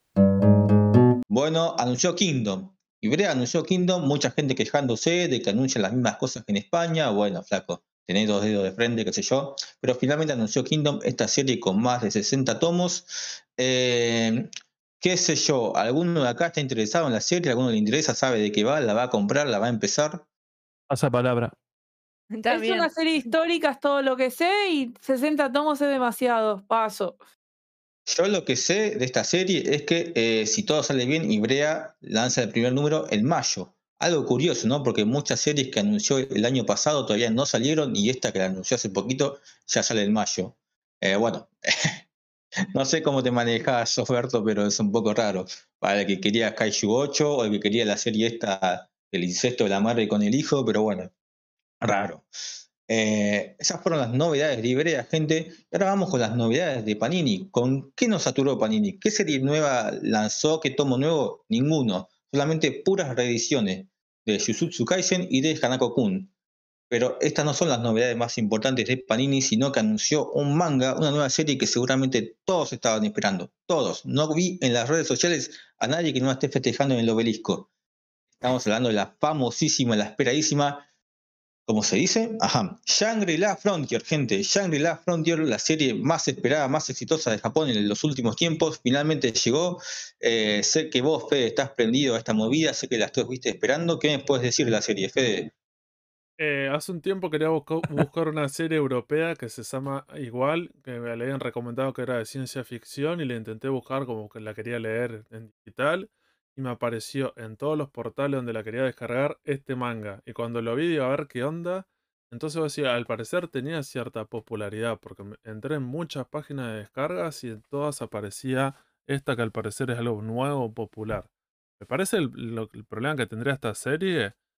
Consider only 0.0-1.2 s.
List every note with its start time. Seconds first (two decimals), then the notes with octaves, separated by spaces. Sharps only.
0.16 G2
0.42 G#2
0.69 G#2
0.94 B2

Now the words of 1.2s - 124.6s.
Bueno, anunció Kingdom. Ibrea anunció Kingdom, mucha gente quejándose de que anuncia las mismas cosas que en España. Bueno, flaco, tenés dos dedos de frente, qué sé yo. Pero finalmente anunció Kingdom, esta serie con más de 60 tomos. Eh, qué sé yo, ¿alguno de acá está interesado en la serie? ¿Alguno le interesa? ¿Sabe de qué va? ¿La va a comprar? ¿La va a empezar? Pasa palabra. Está es bien. una serie histórica, es todo lo que sé, y 60 tomos es demasiado. Paso. Yo lo que sé de esta serie es que eh, si todo sale bien, Ibrea lanza el primer número en mayo. Algo curioso, ¿no? Porque muchas series que anunció el año pasado todavía no salieron y esta que la anunció hace poquito ya sale en mayo. Eh, bueno, no sé cómo te manejas, Soferto, pero es un poco raro. Para el que quería Kaiju 8 o el que quería la serie esta, el incesto de la madre con el hijo, pero bueno, raro. Eh, esas fueron las novedades de Ibrea, gente. Ahora vamos con las novedades de Panini. ¿Con qué nos saturó Panini? ¿Qué serie nueva lanzó? ¿Qué tomo nuevo? Ninguno. Solamente puras reediciones de Jujutsu Kaisen y de Hanako Kun. Pero estas no son las novedades más importantes de Panini, sino que anunció un manga, una nueva serie que seguramente todos estaban esperando. Todos. No vi en las redes sociales a nadie que no esté festejando en el obelisco. Estamos hablando de la famosísima, la esperadísima, ¿cómo se dice? Ajá. Shangri-La Frontier, gente. Shangri-La Frontier, la serie más esperada, más exitosa de Japón en los últimos tiempos, finalmente llegó. Eh, sé que vos, Fede, estás prendido a esta movida, sé que la estuviste esperando. ¿Qué me puedes decir de la serie, Fede? Eh, hace un tiempo quería buscar una serie europea que se llama igual, que me le habían recomendado que era de ciencia ficción y la intenté buscar como que la quería leer en digital y me apareció en todos los portales donde la quería descargar este manga. Y cuando lo vi, digo, a ver qué onda. Entonces al parecer tenía cierta popularidad porque entré en muchas páginas de descargas y en todas aparecía esta que al parecer es algo nuevo, popular. Me parece el, lo- el problema que tendría esta serie